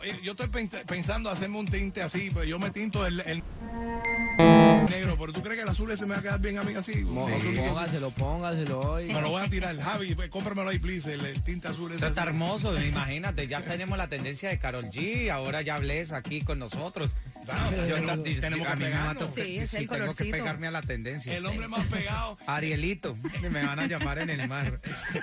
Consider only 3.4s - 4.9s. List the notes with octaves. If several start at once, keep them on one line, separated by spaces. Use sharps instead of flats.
A#3
C7
D#3 E3 G#3 A3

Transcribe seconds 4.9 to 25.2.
negro, pero ¿tú crees que el azul ese me va a quedar bien a mí así? Azul que- Póngaselo, póngaselo hoy. Me lo voy a tirar, Javi, pues, cómpramelo ahí, please, el, el tinte azul ese. Esto está así. hermoso, imagínate, ya tenemos la tendencia de Carol G, ahora ya Bless aquí con nosotros. Claro, Yo tenemos, que mí me pegarnos. mato- Sí, es el tengo que pegarme a la tendencia. El hombre más pegado, Arielito, me van a llamar en el mar.